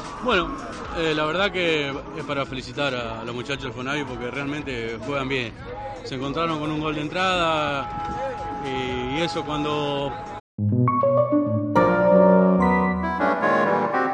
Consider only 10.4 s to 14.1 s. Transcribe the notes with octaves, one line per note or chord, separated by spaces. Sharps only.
G#2
B2
C#6
C#5
D5
D4
A2
B1 F3 F#3 D4 A#4 C5 D5
F#2 F#3
D#2 B3 C6 B6
E4
G2 A3 C#4 D4
A#2 D#3 G#3 F4 C#5
A#2 D3 E3 G3
C4 F#4 G4